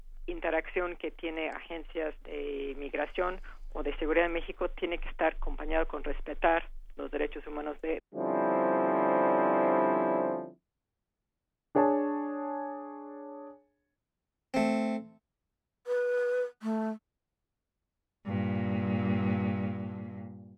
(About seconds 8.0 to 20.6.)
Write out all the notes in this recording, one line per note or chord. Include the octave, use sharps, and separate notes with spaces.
D3 F3 G3 C4 C#4 E4
D4 G#4 C#5 G#5 A5
A3 C4
B4
A3
G2 A#2